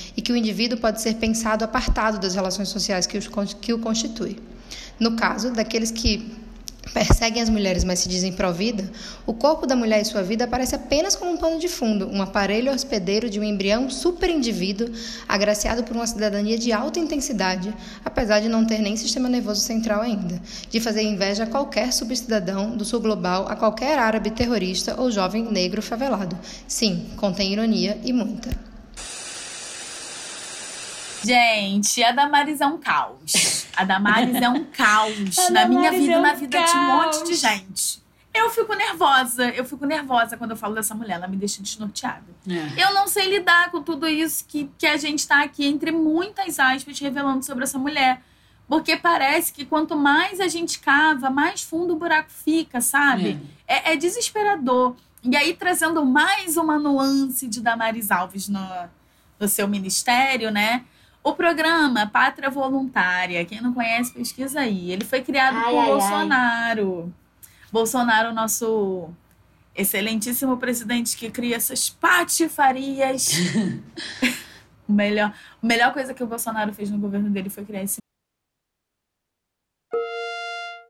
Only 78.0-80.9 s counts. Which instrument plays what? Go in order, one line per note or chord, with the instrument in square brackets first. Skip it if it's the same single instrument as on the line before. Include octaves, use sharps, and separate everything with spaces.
[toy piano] A#4 [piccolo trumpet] F5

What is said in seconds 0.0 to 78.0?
e que o indivíduo pode ser pensado apartado das relações sociais que o constituem. No caso daqueles que perseguem as mulheres, mas se dizem pró-vida, o corpo da mulher e sua vida aparece apenas como um pano de fundo, um aparelho hospedeiro de um embrião super-indivíduo, agraciado por uma cidadania de alta intensidade, apesar de não ter nem sistema nervoso central ainda, de fazer inveja a qualquer subcidadão do sul global, a qualquer árabe terrorista ou jovem negro favelado. Sim, contém ironia e muita. Gente, a Damaris é um caos. A Damaris é um caos na minha vida, é um na vida caos. de um monte de gente. Eu fico nervosa, eu fico nervosa quando eu falo dessa mulher, ela me deixa desnorteada. É. Eu não sei lidar com tudo isso que, que a gente tá aqui, entre muitas aspas, revelando sobre essa mulher. Porque parece que quanto mais a gente cava, mais fundo o buraco fica, sabe? É, é, é desesperador. E aí, trazendo mais uma nuance de Damaris Alves no, no seu ministério, né? O programa Pátria Voluntária, quem não conhece, pesquisa aí. Ele foi criado ai, por ai, Bolsonaro. Ai. Bolsonaro, nosso excelentíssimo presidente que cria essas patifarias. o melhor, a melhor coisa que o Bolsonaro fez no governo dele foi criar esse